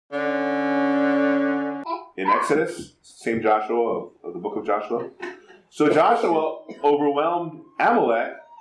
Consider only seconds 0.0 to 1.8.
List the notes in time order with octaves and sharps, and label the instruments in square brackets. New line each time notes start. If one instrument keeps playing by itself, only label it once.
[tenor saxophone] D3 [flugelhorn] C#4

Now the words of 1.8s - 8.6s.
in Exodus, same Joshua of, of the book of Joshua. So Joshua overwhelmed Amalek